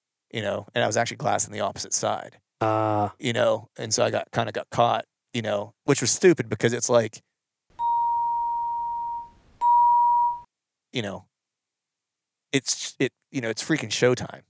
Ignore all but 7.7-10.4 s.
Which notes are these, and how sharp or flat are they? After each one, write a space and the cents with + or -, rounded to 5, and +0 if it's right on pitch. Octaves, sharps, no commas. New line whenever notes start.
A#5 +15
A#5 +45